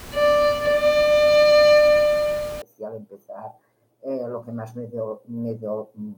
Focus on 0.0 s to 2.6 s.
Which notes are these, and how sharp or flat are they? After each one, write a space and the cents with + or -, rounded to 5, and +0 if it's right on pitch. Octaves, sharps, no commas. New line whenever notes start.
D5 +5
D5 +30